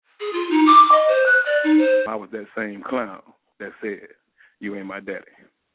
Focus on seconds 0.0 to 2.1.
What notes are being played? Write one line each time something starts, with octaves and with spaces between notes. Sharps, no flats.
G#4
F4
D#4
D6
D#5
C5
F#6
D5
D#4
C5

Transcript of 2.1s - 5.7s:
I was that same clown that said, You ain't my daddy.